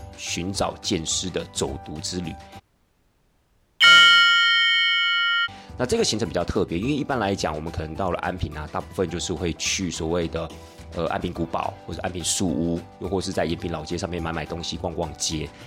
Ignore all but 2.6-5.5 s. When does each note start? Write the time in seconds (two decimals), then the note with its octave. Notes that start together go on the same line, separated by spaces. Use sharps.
3.81 F6 A#6 C#7 F#7 G7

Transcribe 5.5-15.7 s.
那这个行程比较特别，因为一般来讲，我们可能到了安平啊，大部分就是会去所谓的呃安平古堡或者安平树屋，又或是在延平老街上面买买东西、逛逛街。